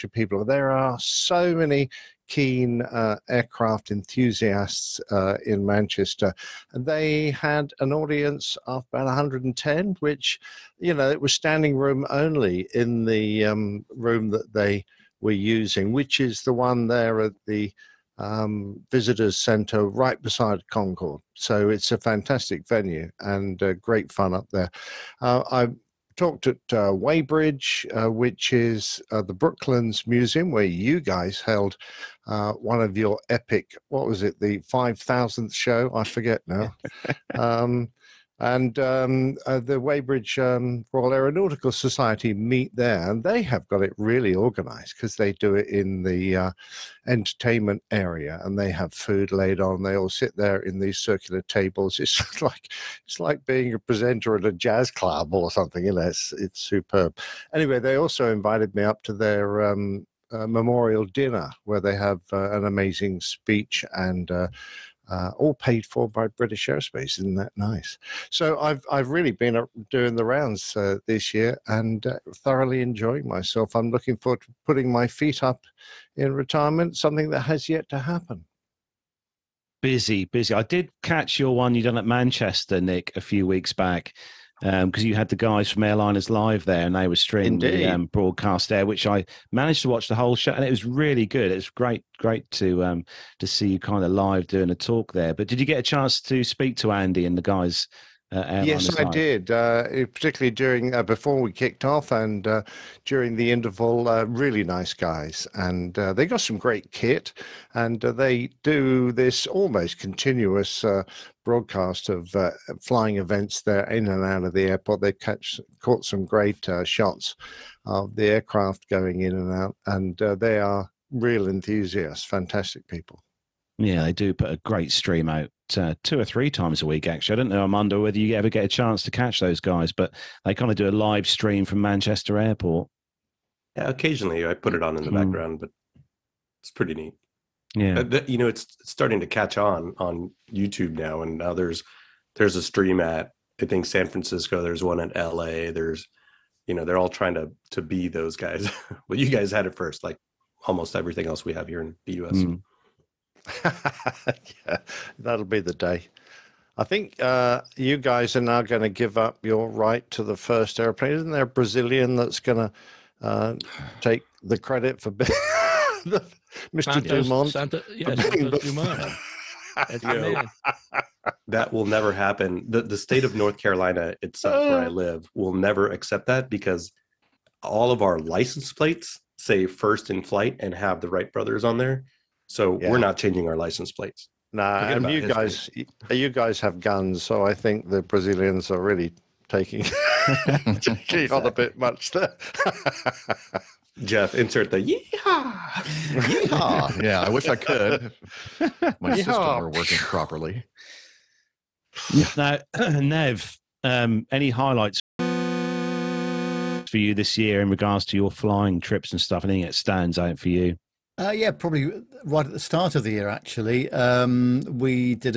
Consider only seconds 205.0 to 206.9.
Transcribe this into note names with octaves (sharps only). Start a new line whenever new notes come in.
F3 B3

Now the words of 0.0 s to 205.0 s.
of people. There are so many keen uh, aircraft enthusiasts uh, in Manchester. And they had an audience of about 110, which, you know, it was standing room only in the um, room that they were using, which is the one there at the um, visitors centre right beside Concorde. So it's a fantastic venue and uh, great fun up there. Uh, I talked at uh, Weybridge, uh, which is uh, the Brooklands Museum, where you guys held uh, one of your epic, what was it, the 5,000th show? I forget now. um, and um, uh, the Weybridge um, Royal Aeronautical Society meet there, and they have got it really organised because they do it in the uh, entertainment area, and they have food laid on. They all sit there in these circular tables. It's like it's like being a presenter at a jazz club or something. You know, it's it's superb. Anyway, they also invited me up to their um, uh, memorial dinner where they have uh, an amazing speech and uh, all paid for by British Aerospace. Isn't that nice? So I've I've really been doing the rounds uh, this year and uh, thoroughly enjoying myself. I'm looking forward to putting my feet up in retirement, something that has yet to happen. Busy, busy. I did catch your one you done at Manchester, Nick, a few weeks back because um, you had the guys from Airliners Live there, and they were streaming the um, broadcast there, which I managed to watch the whole show, and it was really good. It was great, great to um, to see you kind of live doing a talk there. But did you get a chance to speak to Andy and the guys uh, yes, I did, uh, particularly during uh, before we kicked off and uh, during the interval. Uh, really nice guys, and uh, they got some great kit, and they do this almost continuous broadcast of flying events there in and out of the airport. They catch caught some great shots of the aircraft going in and out, and they are real enthusiasts, fantastic people. Yeah, they do put a great stream out uh, two or three times a week. Actually, I don't know, Armando, whether you ever get a chance to catch those guys, but they kind of do a live stream from Manchester Airport. Yeah, occasionally I put it on in the mm. background, but it's pretty neat. Yeah, you know, it's starting to catch on on YouTube now, and now there's there's a stream at I think San Francisco. There's one at L.A. There's you know they're all trying to to be those guys. well, you guys had it first, like almost everything else we have here in the U.S. Mm. yeah, that'll be the day. I think uh, you guys are now going to give up your right to the first airplane. Isn't there a Brazilian that's going to uh, take the credit for being the, Mr. Santos, Dumont? Santa, yeah, Santos Dumont. you know, that will never happen. The the state of North Carolina itself, where I uh. live, will never accept that because all of our license plates say first in flight and have the Wright brothers on there. So yeah. we're not changing our license plates. Nah, and you guys, you guys have guns, so I think the Brazilians are really taking taking on a bit much there. Jeff, insert the yeehaw. yeehaw. Yeah, I wish I could. My yeehaw. system were working properly. Now, Nev, um, any highlights